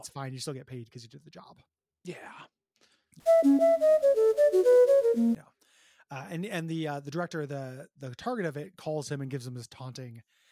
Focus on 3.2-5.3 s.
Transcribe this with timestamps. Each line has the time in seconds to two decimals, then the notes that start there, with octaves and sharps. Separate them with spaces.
3.26 E5
3.44 C#4
3.60 E5
3.81 D#5
4.02 C#5
4.16 A4
4.37 D5
4.53 F#4
4.65 B4
4.87 C#5
5.03 A#4
5.15 A#3